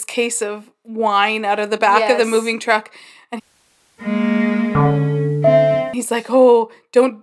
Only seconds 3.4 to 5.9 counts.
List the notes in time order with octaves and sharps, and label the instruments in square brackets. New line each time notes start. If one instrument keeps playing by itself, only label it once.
[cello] G#3 A#3
[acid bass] D3 [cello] C#4
[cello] C4 [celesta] E5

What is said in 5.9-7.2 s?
he's like oh don't